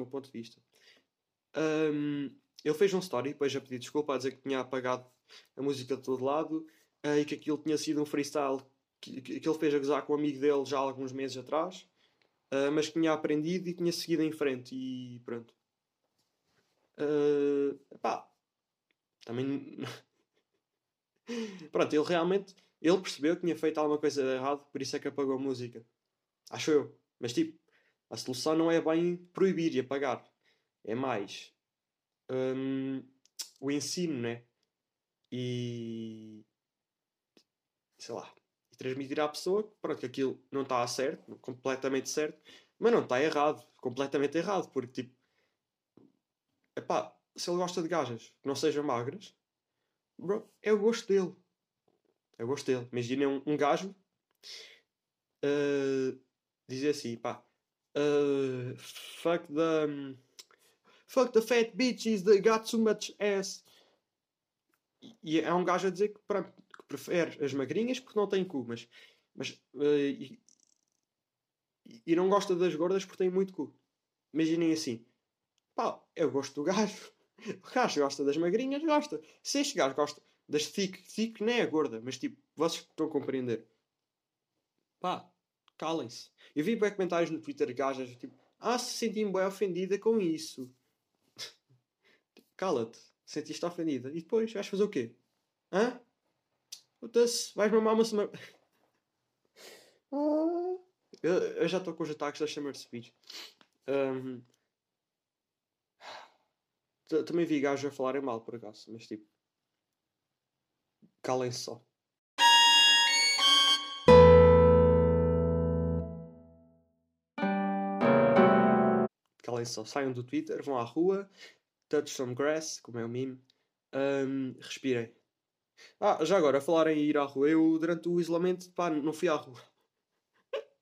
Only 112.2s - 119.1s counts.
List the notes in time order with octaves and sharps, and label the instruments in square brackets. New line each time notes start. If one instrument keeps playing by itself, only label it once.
[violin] A#5 G#6
C#7
C#6 G6
[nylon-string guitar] E2 A3 B4
[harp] G3 D4
E2 A#2 C#3
E2 C3 G3 A3 F#4